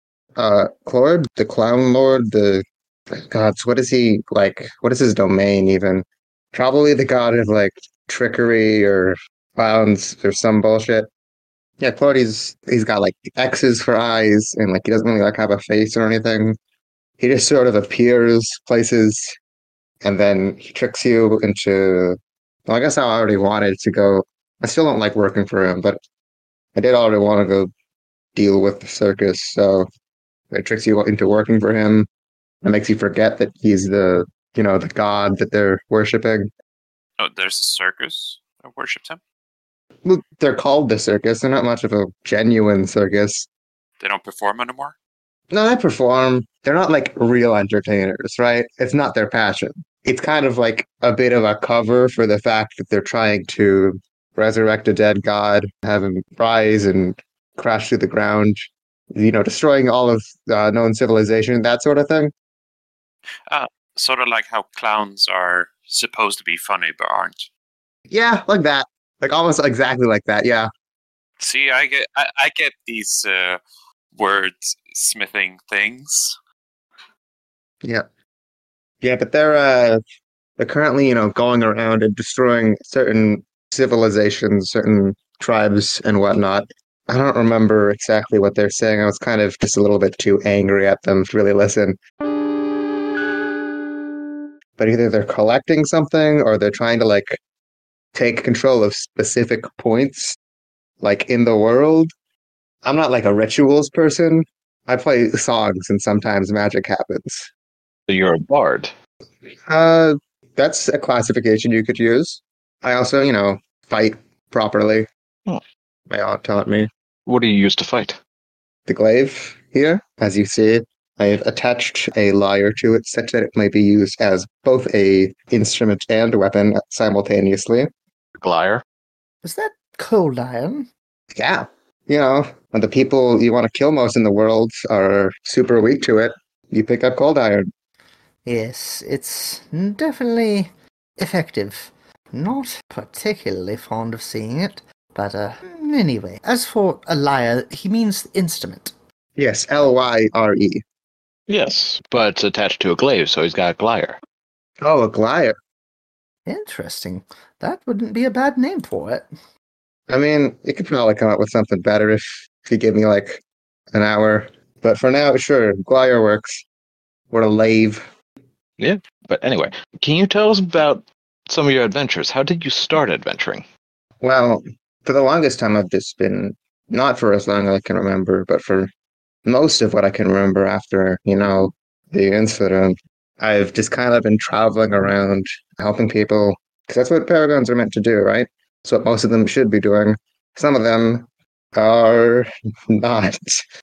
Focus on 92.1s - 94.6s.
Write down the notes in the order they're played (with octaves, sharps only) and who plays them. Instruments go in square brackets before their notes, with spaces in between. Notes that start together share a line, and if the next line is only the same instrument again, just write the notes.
[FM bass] D4 [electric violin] G4 G#4
[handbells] F#6 G#6